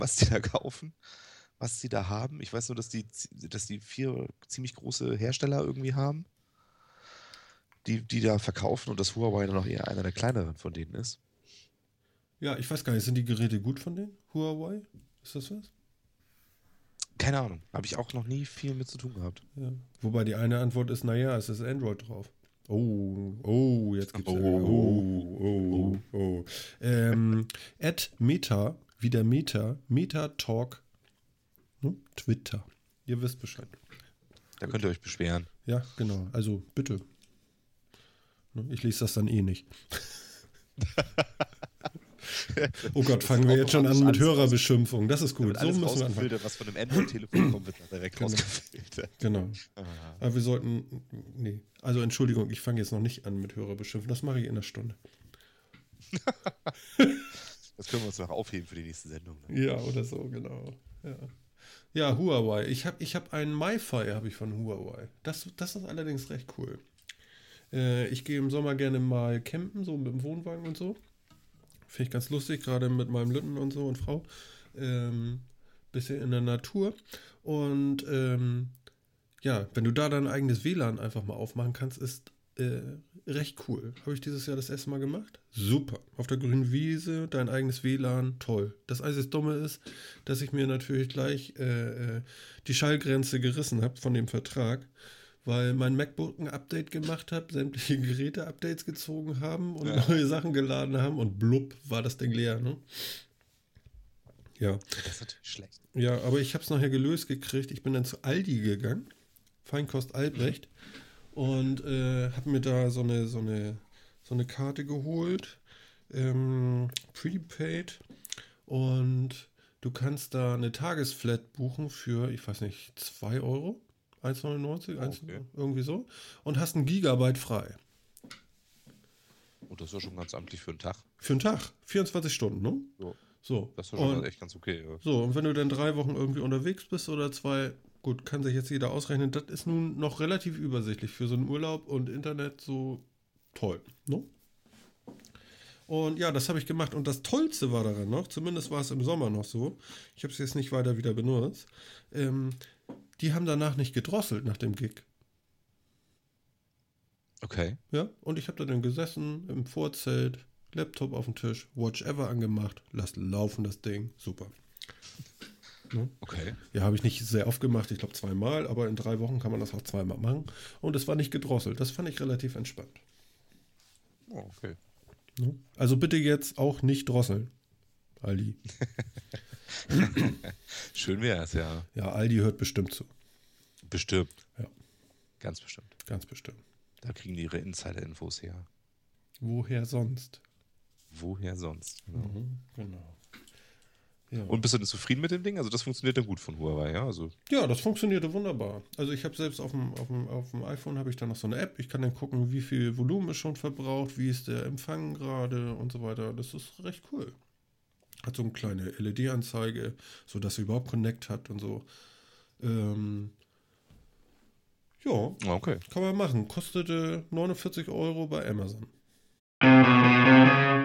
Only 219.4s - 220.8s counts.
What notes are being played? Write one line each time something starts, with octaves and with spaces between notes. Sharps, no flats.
C3
B2
B2
C3
C#3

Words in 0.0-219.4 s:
was die da kaufen, was die da haben. Ich weiß nur, dass die, dass die vier ziemlich große Hersteller irgendwie haben, die, die da verkaufen und dass Huawei dann noch eher einer der kleineren von denen ist. Ja, ich weiß gar nicht, sind die Geräte gut von denen? Huawei? Ist das was? Keine Ahnung. Habe ich auch noch nie viel mit zu tun gehabt. Ja. Wobei die eine Antwort ist, naja, es ist Android drauf. Oh, oh, jetzt gibt's Oh, Ärger. oh, oh, oh. Ähm, at Meta, wieder Meta, Meta Talk? Twitter. Ihr wisst Bescheid. Da könnt ihr euch beschweren. Ja, genau. Also bitte. Ne, Ich lese das dann eh nicht. oh Gott, fangen wir jetzt schon an mit Hörerbeschimpfung. Das ist gut. So müssen wir anfangen. was von einem Android-Telefon kommt, wird direkt Genau. rausgefiltert. Genau. Ah. Aber wir sollten. Nee. Also Entschuldigung, ich fange jetzt noch nicht an mit Hörerbeschimpfen. Das mache ich in einer Stunde. Das können wir uns noch aufheben für die nächste Sendung. Ne? Ja, oder so, genau. Ja, ja Huawei. Ich habe ich hab einen MiFi habe ich von Huawei. Das, das ist allerdings recht cool. Äh, ich gehe im Sommer gerne mal campen, so mit dem Wohnwagen und so. Finde ich ganz lustig, gerade mit meinem Lütten und so und Frau. Ähm, bisschen in der Natur. Und ähm, ja, wenn du da dein eigenes WLAN einfach mal aufmachen kannst, ist äh, recht cool. Habe ich dieses Jahr das erste Mal gemacht? Super. Auf der grünen Wiese, dein eigenes WLAN, toll. Das einzige Dumme ist, dass ich mir natürlich gleich äh, äh, die Schallgrenze gerissen habe von dem Vertrag, weil mein MacBook ein Update gemacht hat, sämtliche Geräte Updates gezogen haben und Ja. neue Sachen geladen haben und blub war das Ding leer. Ne? Ja. Das ist natürlich schlecht. Ja, aber ich habe es nachher gelöst gekriegt. Ich bin dann zu Aldi gegangen, Feinkost Albrecht, und äh, habe mir da so eine, so, eine, so eine Karte geholt. ähm, Prepaid und du kannst da eine Tagesflat buchen für, ich weiß nicht, 2 Euro, 1,99, Oh, okay. irgendwie so und hast ein Gigabyte frei. Und das ist ja schon ganz amtlich für einen Tag. Für einen Tag, 24 Stunden, ne? So. So. Das ist schon und, echt ganz okay. Ja. so, und wenn du dann drei Wochen irgendwie unterwegs bist oder zwei, gut, kann sich jetzt jeder ausrechnen, das ist nun noch relativ übersichtlich für so einen Urlaub und Internet so toll, ne? Und ja, das habe ich gemacht. Und das Tollste war daran noch, zumindest war es im Sommer noch so, ich habe es jetzt nicht weiter wieder benutzt, ähm, die haben danach nicht gedrosselt nach dem Gig. Okay. Ja, und ich habe da dann gesessen im Vorzelt, Laptop auf dem Tisch, Watch Ever angemacht, lass laufen das Ding, super. Okay. Ja, habe ich nicht sehr oft gemacht, ich glaube zweimal, aber in drei Wochen kann man das auch zweimal machen. Und es war nicht gedrosselt, das fand ich relativ entspannt. Oh, okay. Ne? Also bitte jetzt auch nicht drosseln, Aldi. Schön wäre es, ja. Ja, Aldi hört bestimmt zu. Bestimmt. Ja, Ganz bestimmt. ganz bestimmt. Da kriegen die ihre Insider-Infos her. Woher sonst? Woher sonst? Genau. Mhm, genau. Ja. Und bist du denn zufrieden mit dem Ding? Also das funktioniert dann gut von Huawei, ja? Also Ja, das funktionierte wunderbar. Also ich habe selbst auf dem, auf dem, auf dem iPhone habe ich dann noch so eine App. Ich kann dann gucken, wie viel Volumen ist schon verbraucht, wie ist der Empfang gerade und so weiter. Das ist recht cool. Hat so eine kleine LED-Anzeige, sodass er überhaupt Connect hat und so. Ähm, ja, Ah, okay. kann man machen. Kostete 49 Euro bei Amazon.